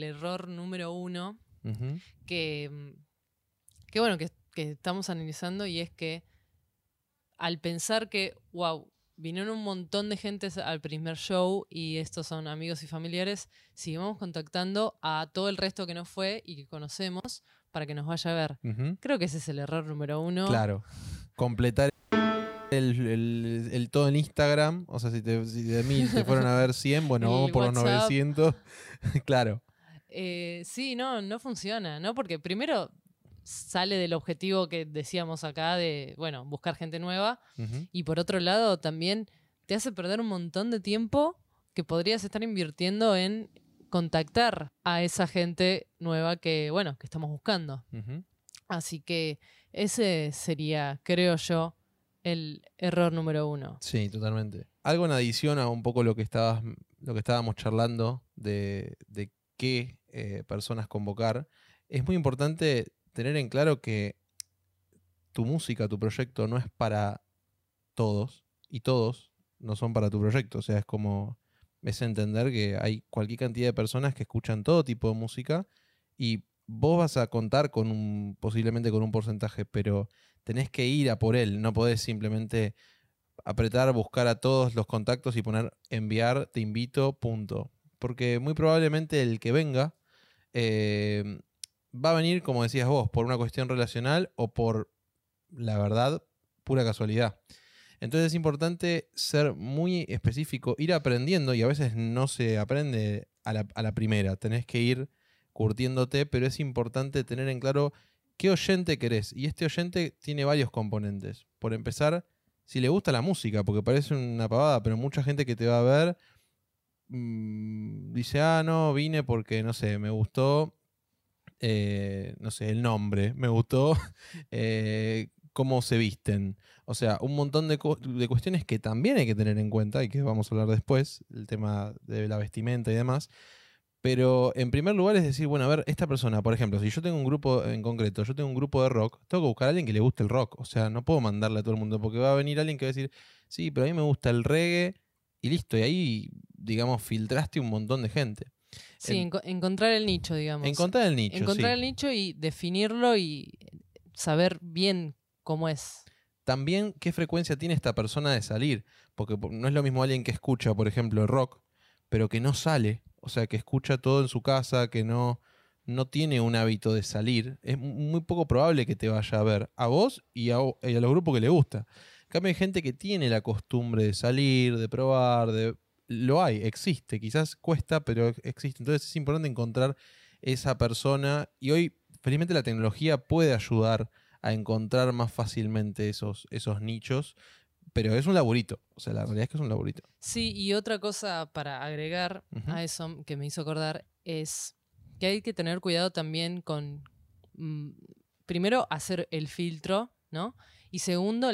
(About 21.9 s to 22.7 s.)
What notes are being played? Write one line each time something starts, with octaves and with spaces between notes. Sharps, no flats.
A3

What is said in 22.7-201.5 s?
el, el- el todo en Instagram. O sea, si, te- si de mil te fueron a ver 100, bueno, vamos por los WhatsApp. 900. claro. Eh, sí, no, no funciona, ¿no? Porque primero sale del objetivo que decíamos acá de, bueno, buscar gente nueva. Y por otro lado, también te hace perder un montón de tiempo que podrías estar invirtiendo en contactar a esa gente nueva que, bueno, que estamos buscando. Así que ese sería, creo yo, el error número uno. Sí, totalmente. Algo en adición a un poco lo que estabas, lo que estábamos charlando de, de qué eh, personas convocar, es muy importante tener en claro que tu música, tu proyecto no es para todos y todos no son para tu proyecto. O sea, es como, es entender que hay cualquier cantidad de personas que escuchan todo tipo de música y vos vas a contar con un, posiblemente con un porcentaje, pero tenés que ir a por él, no podés simplemente apretar, buscar a todos los contactos y poner enviar, te invito, punto. Porque muy probablemente el que venga eh, va a venir, como decías vos, por una cuestión relacional o por, la verdad, pura casualidad. Entonces es importante ser muy específico, ir aprendiendo y a veces no se aprende a la, primera, tenés que ir curtiéndote, pero es importante tener en claro qué oyente querés. Y este oyente tiene varios componentes. Por empezar, si le gusta la música, porque parece una pavada, pero mucha gente que te va a ver mm, dice, ah, no, vine porque, no sé, me gustó, eh, no sé, el nombre, me gustó eh, cómo se visten. O sea, un montón de, de, cuestiones que también hay que tener en cuenta y que vamos a hablar después, el tema de la vestimenta y demás. Pero en primer lugar es decir, bueno, a ver, esta persona, por ejemplo, si yo tengo un grupo en concreto, yo tengo un grupo de rock, tengo que buscar a alguien que le guste el rock. O sea, no puedo mandarle a todo el mundo porque va a venir alguien que va a decir, sí, pero a mí me gusta el reggae y listo. Y ahí, digamos, filtraste un montón de gente. Sí, en, encontrar el nicho, digamos. Encontrar el nicho. Encontrar sí. el nicho y definirlo y saber bien cómo es. También qué frecuencia tiene esta persona de salir. Porque no es lo mismo alguien que escucha, por ejemplo, rock, pero que no sale o sea, que escucha todo en su casa, que no, no tiene un hábito de salir, es muy poco probable que te vaya a ver a vos y a, los grupos que le gusta. En cambio, hay gente que tiene la costumbre de salir, de probar, de... Lo hay, existe, quizás cuesta, pero existe. Entonces es importante encontrar esa persona y hoy, felizmente, la tecnología puede ayudar a encontrar más fácilmente esos, esos nichos pero es un laburito. O sea, la realidad es que es un laburito. Sí, y otra cosa para agregar uh -huh. a eso que me hizo acordar es que hay que tener cuidado también con, mm, primero, hacer el filtro, ¿no? Y segundo,